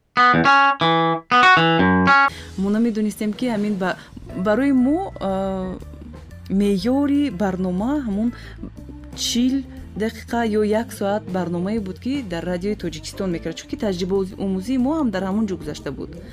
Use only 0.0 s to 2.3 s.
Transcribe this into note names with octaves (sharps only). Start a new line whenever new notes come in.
B3
E2
C#4
E3
B3
F#4
E3
F#2
C#4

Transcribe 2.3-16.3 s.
Мо намедонистем ки ҳамин барои мо меъёри барнома ҳамон чил дақиқа ё як соат барномае буд ки дар радиои тоҷикистон мекард чунки таҷрибаомӯзии мо ҳам дар ҳамон ҷо гузашта буд.